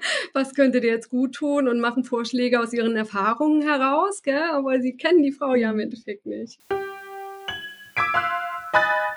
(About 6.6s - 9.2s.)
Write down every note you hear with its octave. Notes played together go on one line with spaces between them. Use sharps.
G4
G#6 F#7
D6 E6 G#6 B6 D7
F5 C6 E6 F#6
D#5 G#5 B5 F#6 A6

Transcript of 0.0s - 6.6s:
Was könnte dir jetzt gut tun und machen Vorschläge aus ihren Erfahrungen heraus, gell? Aber sie kennen die Frau ja im Endeffekt nicht.